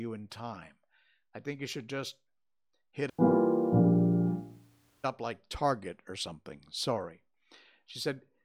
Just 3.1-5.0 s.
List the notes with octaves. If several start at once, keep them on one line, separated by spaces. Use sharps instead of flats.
E3 G3 A#3 F4
A#1 A#2 G3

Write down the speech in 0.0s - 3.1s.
you in time. I think you should just hit